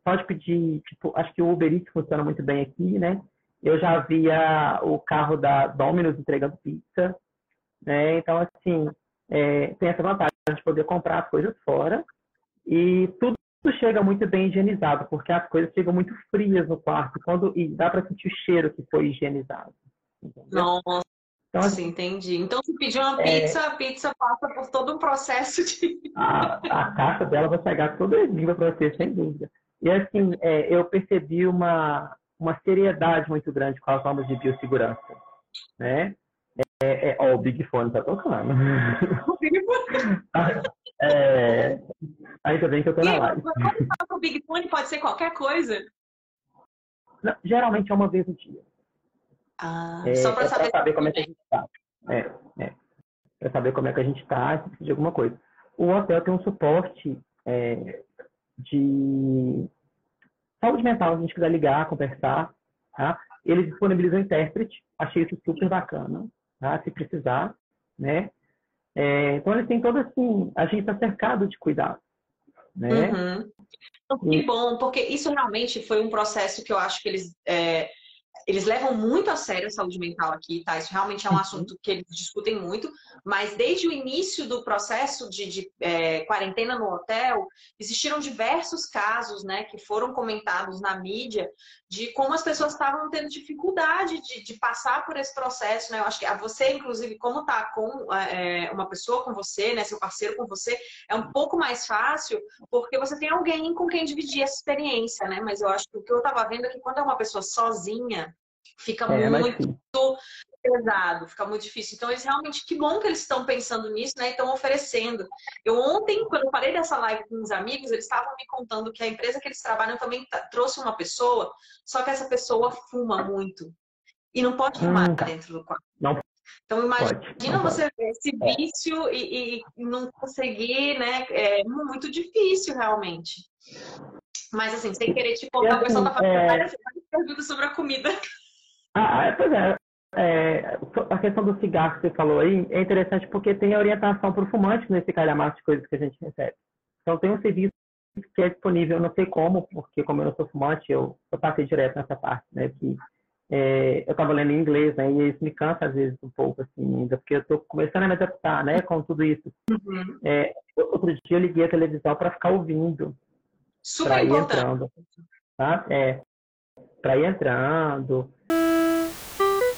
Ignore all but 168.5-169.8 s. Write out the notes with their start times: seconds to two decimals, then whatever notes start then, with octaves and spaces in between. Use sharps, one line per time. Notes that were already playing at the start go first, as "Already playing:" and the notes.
Already playing: E4
169.40 G4
169.61 B4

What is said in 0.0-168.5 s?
Pode pedir, tipo, acho que o Uber Eats funciona muito bem aqui, né? Eu já via o carro da Domino's entregando pizza, né? Então, assim, é, tem essa vantagem de poder comprar as coisas fora e tudo chega muito bem higienizado, porque as coisas chegam muito frias no quarto quando, e dá para sentir o cheiro que foi higienizado. Entendeu? Nossa, então, assim, entendi. Então, se pedir uma é, pizza, a pizza passa por todo um processo de. A, a caixa dela vai pegar toda a língua para você, sem dúvida. E assim, é, eu percebi uma, uma seriedade muito grande com as normas de biossegurança. Né? É, é, ó, o Big Fone tá tocando. O Big Fone. é, ainda bem que eu tô na live. Quando fala com o Big Fone, pode ser qualquer coisa? Não, geralmente é uma vez no dia. Ah, é, só pra, é saber, pra saber como é que a gente tá. É, é. Pra saber como é que a gente tá, se precisa de alguma coisa. O hotel tem um suporte é, de saúde mental, se a gente quiser ligar, conversar, tá? Eles disponibilizam intérprete, achei isso super bacana tá? se precisar, né? É, então eles têm todo assim, a gente está cercado de cuidado, né? Uhum. Então, que bom, porque isso realmente foi um processo que eu acho que eles é, eles levam muito a sério a saúde mental aqui, tá? Isso realmente é um uhum. assunto que eles discutem muito, mas desde o início do processo de, de é, quarentena no hotel, existiram diversos casos, né, que foram comentados na mídia de como as pessoas estavam tendo dificuldade de, de passar por esse processo, né? Eu acho que a você, inclusive, como tá com é, uma pessoa com você, né, seu parceiro com você, é um pouco mais fácil, porque você tem alguém com quem dividir essa experiência, né? Mas eu acho que o que eu tava vendo é que quando é uma pessoa sozinha, Fica é, muito pesado, fica muito difícil. Então, eles realmente, que bom que eles estão pensando nisso, né? E estão oferecendo. Eu ontem, quando eu parei dessa live com os amigos, eles estavam me contando que a empresa que eles trabalham também trouxe uma pessoa, só que essa pessoa fuma muito. E não pode fumar hum, tá. dentro do quarto. Não. Então imagina pode, você ver esse vício e, e, não conseguir, né? É muito difícil realmente. Mas assim, sem querer te contar, assim, o pessoal tá fazendo é... várias perguntas sobre a comida. Ah, é, pois é. é. A questão do cigarro que você falou aí é interessante porque tem orientação para o fumante nesse calhamaço de coisas que a gente recebe. Então tem um serviço que é disponível, eu não sei como, porque como eu não sou fumante, eu, eu passei direto nessa parte, né? Que é, eu estava lendo em inglês, né? E isso me cansa às vezes um pouco, assim, ainda, porque eu estou começando a me adaptar, né? Com tudo isso. Uhum. É, outro dia eu liguei a televisão para ficar ouvindo. Super importante. Entrando, tá? É, para ir entrando